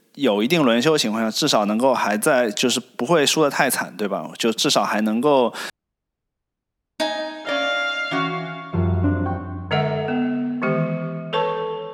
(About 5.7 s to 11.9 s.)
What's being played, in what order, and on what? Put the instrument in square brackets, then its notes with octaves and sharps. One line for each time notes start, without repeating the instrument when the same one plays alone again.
[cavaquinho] D#4 G#5
[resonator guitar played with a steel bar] C#4 D5 D#5 [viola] F5
[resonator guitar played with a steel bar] E3 C#4 F#4
[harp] F#2 F3 G3 E5 C#7
C4 D4
G5 C#6 G6
[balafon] D3 G#3 A4 D#5 E5 F#5
B3
D#3 E3 G#3 G4
A4 B4 C#5 A5 C#6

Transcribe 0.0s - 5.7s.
有一定轮休情况下，至少能够还在就是不会输得太惨，对吧？就至少还能够